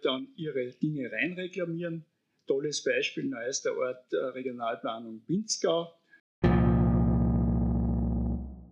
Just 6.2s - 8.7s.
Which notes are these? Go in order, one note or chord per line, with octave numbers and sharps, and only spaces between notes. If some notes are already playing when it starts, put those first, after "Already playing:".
C2 A#2 F3